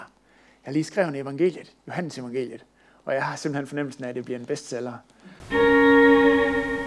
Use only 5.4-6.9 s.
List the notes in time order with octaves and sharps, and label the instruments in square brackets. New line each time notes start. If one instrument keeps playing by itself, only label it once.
[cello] C#4 A#4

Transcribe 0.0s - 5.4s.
Jeg har lige skrevet evangeliet, Johannes evangeliet. Og jeg har simpelthen fornemmelsen af, at det bliver en bestseller.